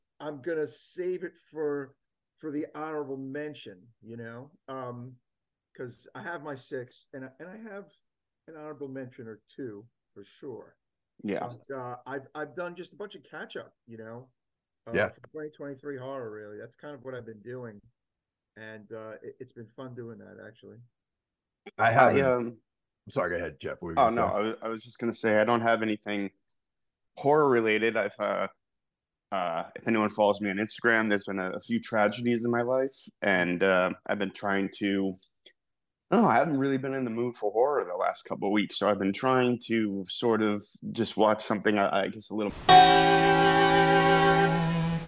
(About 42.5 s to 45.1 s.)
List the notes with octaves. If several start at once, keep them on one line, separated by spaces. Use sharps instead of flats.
E3 C#4 F#4 G4